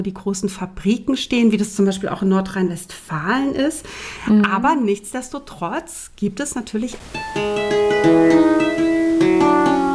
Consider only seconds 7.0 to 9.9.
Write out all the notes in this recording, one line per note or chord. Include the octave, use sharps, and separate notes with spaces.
A5
G#3
E5
G#4
B4
E3
D#4
E5
E4
F#3
D4
C#4